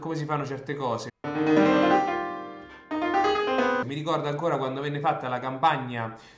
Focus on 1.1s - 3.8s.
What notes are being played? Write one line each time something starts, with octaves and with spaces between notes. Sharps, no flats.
D3
D#3
D#3
G3
C4
D4
F4
G4
F4
D#4
F4
G4
G#4
G#4
C4
B3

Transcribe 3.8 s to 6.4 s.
Mi ricordo ancora quando venne fatta la campagna